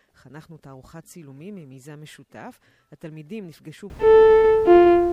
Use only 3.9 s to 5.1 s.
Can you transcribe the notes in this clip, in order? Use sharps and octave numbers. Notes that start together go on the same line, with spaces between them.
A4
F4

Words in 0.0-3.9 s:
חנכנו תערוכת צילומים ממיזם משותף. התלמידים נפגשו